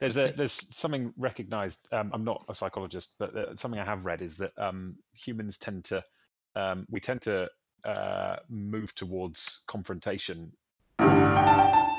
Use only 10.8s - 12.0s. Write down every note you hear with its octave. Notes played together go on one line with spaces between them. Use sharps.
A1 G2 D3
G5
A5
G5
A5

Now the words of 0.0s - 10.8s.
There's a there's something recognised. Um, I'm not a psychologist, but uh, something I have read is that um, humans tend to um, we tend to uh, move towards confrontation